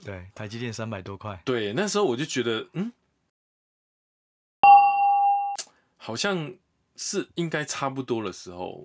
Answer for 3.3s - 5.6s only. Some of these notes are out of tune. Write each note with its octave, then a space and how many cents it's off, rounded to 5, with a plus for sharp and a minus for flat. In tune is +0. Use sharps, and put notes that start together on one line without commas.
G5 +45